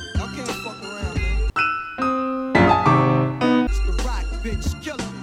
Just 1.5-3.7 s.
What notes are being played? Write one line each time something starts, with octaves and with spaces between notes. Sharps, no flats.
E6 F#6 D#7 E7
C4 D#6
A#1 F#2 F4 B6
G#5 A5 D#6
G#1 C3 C4 C#6 D6
B3 D#4